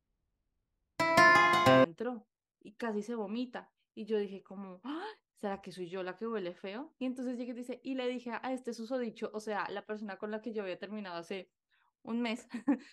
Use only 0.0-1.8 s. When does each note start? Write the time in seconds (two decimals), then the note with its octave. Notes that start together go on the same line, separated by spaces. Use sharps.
0.99 E4
1.17 F4
1.35 G#4
1.53 F#5
1.66 C3